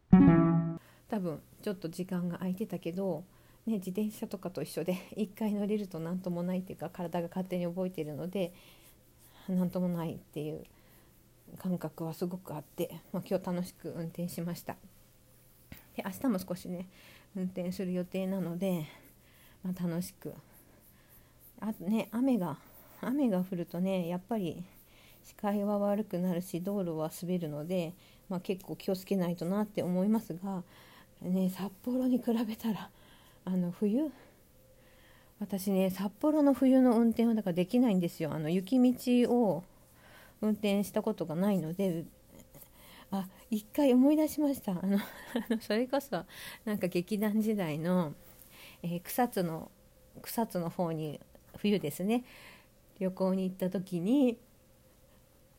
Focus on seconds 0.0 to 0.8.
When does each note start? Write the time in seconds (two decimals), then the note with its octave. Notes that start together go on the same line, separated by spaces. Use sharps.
0.13 F#3
0.20 C#4
0.27 E3